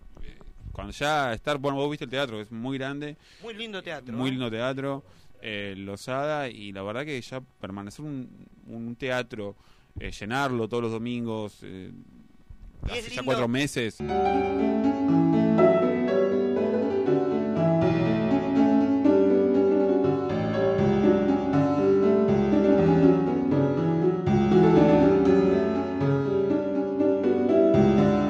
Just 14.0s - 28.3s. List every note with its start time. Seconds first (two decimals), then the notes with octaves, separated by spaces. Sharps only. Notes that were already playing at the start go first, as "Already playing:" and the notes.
Already playing: D2
14.09 G3 F#5
14.25 G5
14.33 C#4
14.59 A3
14.84 C#4
15.08 E3
15.33 A3
15.58 F#3 E5
15.82 B3
16.07 G3 C#5
16.31 B3
16.56 A3 B4
16.74 B4
16.82 C#4
16.90 G4
17.06 D3 F#4
17.31 A3
17.56 E3 E4
17.81 B1
18.05 A3
18.31 C#4
18.55 A3 C#4
18.81 C#4
19.04 G3 D4
19.30 B3
19.54 G3 C#4
19.71 D4
19.80 C#4
19.88 F#4
20.04 D3 F#4
20.29 A1
20.53 G3 C#5
20.78 C#2
21.03 F#3 D4
21.28 C#4
21.53 D3
21.78 G3
22.02 A3
22.28 C#2
22.52 G3 D4
22.64 D4
22.70 C#4
22.78 E2
22.86 C#4
23.02 F#3 C#4
23.26 B3 C#4
23.51 C#3 D4
23.77 E3
24.02 F#3
24.26 C#2
24.51 E3 F#4
24.63 A4
24.76 D2 D4
24.88 D4
25.00 G3 C#4
25.25 F#2
25.51 A3
25.75 C#4
26.01 C#3
26.25 G3
26.49 G3 D4
26.75 C#4
26.99 G3 D4
27.23 B3 F#4
27.49 G3 E4
27.74 C#2
27.98 D3